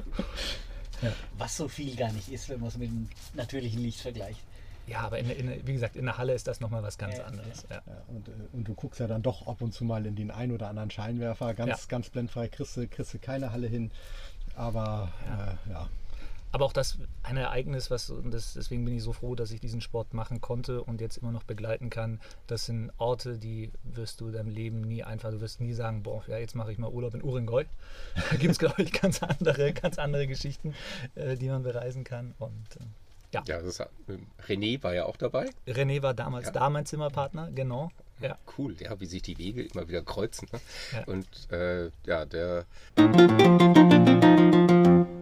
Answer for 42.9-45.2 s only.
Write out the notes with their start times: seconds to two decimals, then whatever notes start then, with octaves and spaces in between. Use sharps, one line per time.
42.98 A2 D#4
43.14 F3 F4
43.29 A2
43.39 G4
43.44 F3
43.60 F3 F4
43.75 F3 D#4
43.91 A#2 D4
44.07 F3 C4
44.22 F3 D#4
44.38 F3
44.53 F3
44.69 F3
44.85 F2